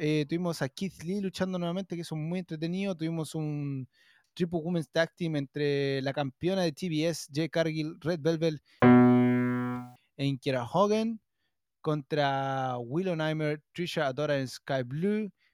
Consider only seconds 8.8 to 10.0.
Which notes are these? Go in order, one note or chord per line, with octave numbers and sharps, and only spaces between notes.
B2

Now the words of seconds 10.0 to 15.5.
en Kiera Hogan, contra Willow Nymer, Trisha Adora en Sky Blue.